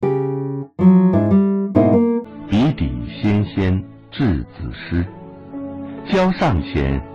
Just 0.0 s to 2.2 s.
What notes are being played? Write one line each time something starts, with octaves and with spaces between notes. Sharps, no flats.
C#3 G4
F3 F#3
G#2 D4 E4
G3
G#2 B2 A#3 D#4 E4 C5
A#3